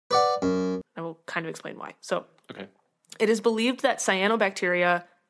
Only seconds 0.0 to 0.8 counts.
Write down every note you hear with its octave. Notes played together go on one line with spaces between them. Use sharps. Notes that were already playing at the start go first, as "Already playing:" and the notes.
B4 D5 F#5
F#2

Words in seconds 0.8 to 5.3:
I will kind of explain why. So, Okay. it is believed that cyanobacteria,